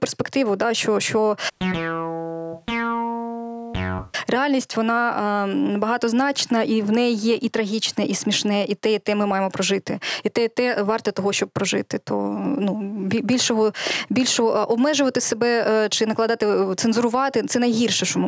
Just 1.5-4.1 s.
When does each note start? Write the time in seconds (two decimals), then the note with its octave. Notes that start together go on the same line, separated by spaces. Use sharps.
1.61 F#3
1.74 E3
2.68 A#3
3.75 F#2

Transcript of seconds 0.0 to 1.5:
перспективу, да, що що